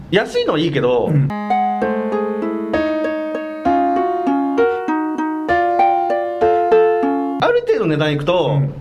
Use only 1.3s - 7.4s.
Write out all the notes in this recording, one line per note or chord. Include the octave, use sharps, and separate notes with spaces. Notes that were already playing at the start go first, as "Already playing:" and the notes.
Already playing: G#3
F#5
A3 C5
G#4
E4
D#4 C#5
C#5
C#5
C#4 F4
F#4
C#4
F#4 A#4
D#4
D#4
F4 D5
G5
D5
F4 A4
A4
C#4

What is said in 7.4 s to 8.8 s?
ある程度の値段いくと、うん。